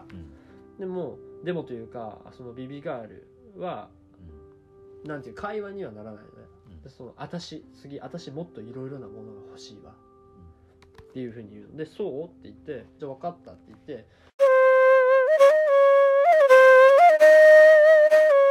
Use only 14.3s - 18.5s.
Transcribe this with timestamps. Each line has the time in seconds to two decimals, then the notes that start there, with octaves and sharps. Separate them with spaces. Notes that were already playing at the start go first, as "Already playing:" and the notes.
14.40 C#5
14.47 C5
15.27 D#5
15.39 C#5
15.50 D#5
15.68 C#5
16.25 F5
16.33 D#5
16.41 C#5
16.49 C5
16.89 C#5
16.99 F5
17.09 D#5
17.20 D#5
18.11 D#5
18.30 C#5